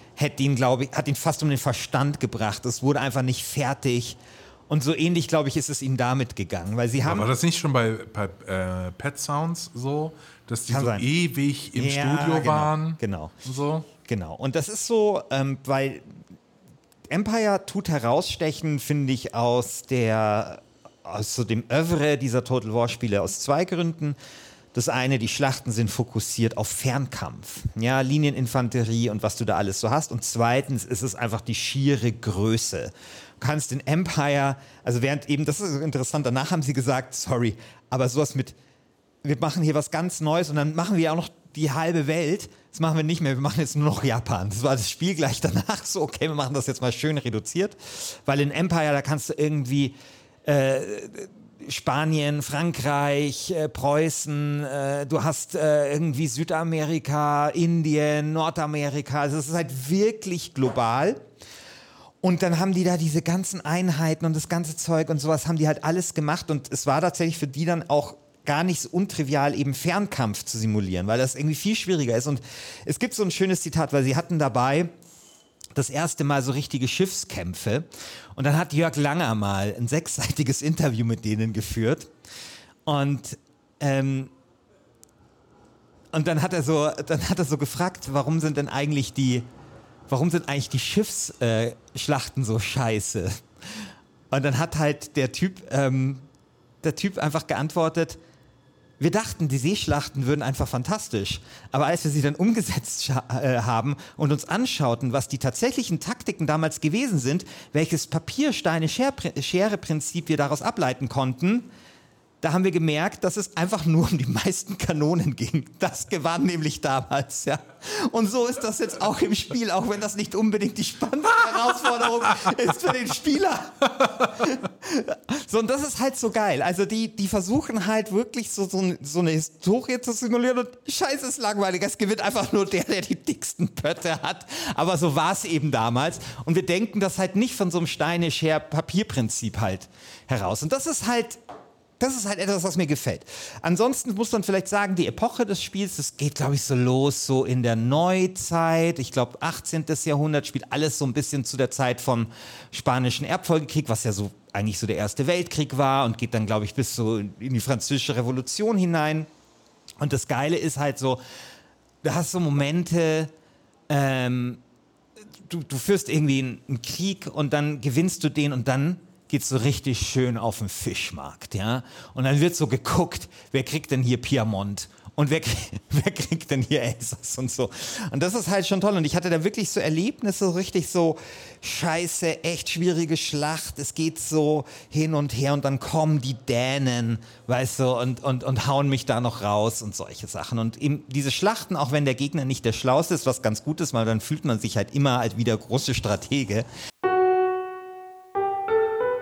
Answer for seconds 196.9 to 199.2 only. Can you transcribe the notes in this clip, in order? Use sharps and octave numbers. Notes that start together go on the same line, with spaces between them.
F#4
G4
A4
B4